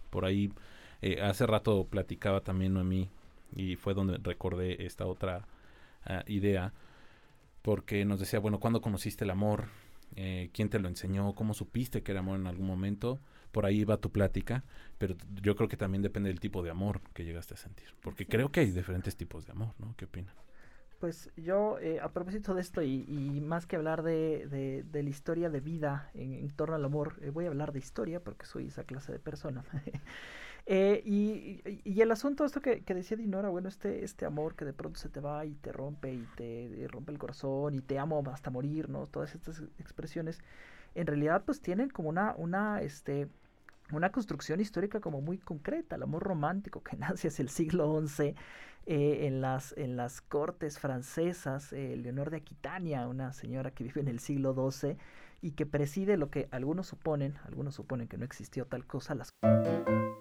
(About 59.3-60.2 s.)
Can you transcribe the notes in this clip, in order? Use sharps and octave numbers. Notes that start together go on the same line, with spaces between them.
A2 D5 E5
E3 G#3 C4 F4
A2 C5